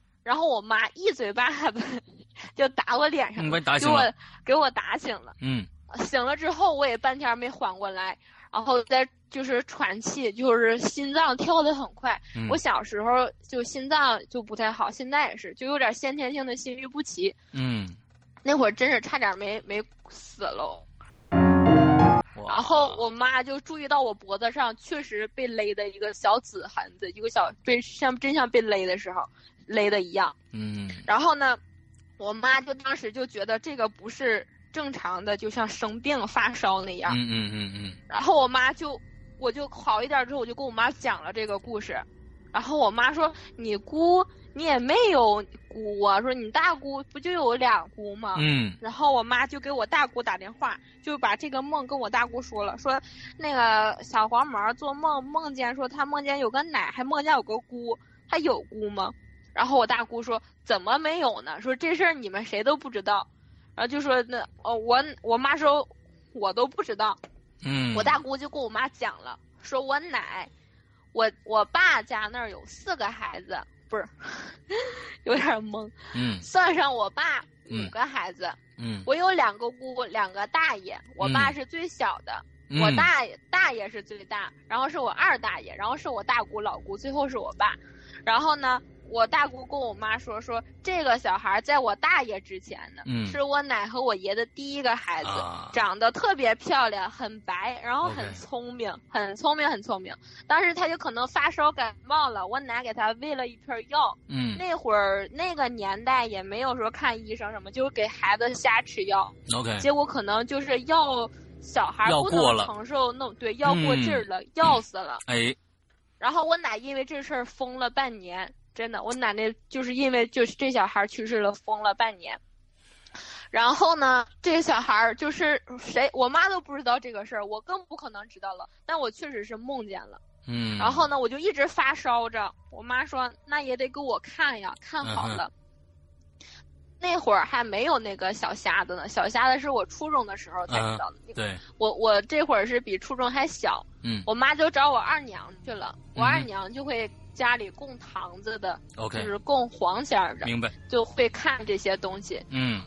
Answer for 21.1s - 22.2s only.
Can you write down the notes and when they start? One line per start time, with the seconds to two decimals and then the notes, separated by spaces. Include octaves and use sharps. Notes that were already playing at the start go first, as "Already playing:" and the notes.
21.32 F2 C#3 F#3 F5
21.66 F2 C3 D#3 F5
21.76 F5
21.88 F#5
21.99 A#2 F3 G#5